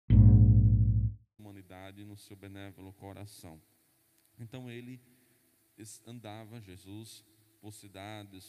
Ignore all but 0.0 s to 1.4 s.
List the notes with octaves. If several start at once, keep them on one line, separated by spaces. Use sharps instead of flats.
A#1 G#2